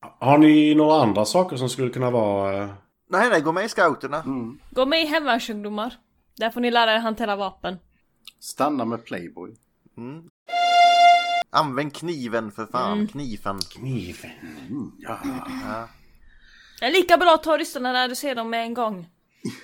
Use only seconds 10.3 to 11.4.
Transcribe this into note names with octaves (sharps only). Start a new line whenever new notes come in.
F5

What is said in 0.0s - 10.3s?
Har ni några andra saker som skulle kunna vara... eh, Nej, nej, gå med i scouterna. gå med i hemvärnsungdomar. Där får ni lära er hantera vapen. Stanna med Playboy. Mm.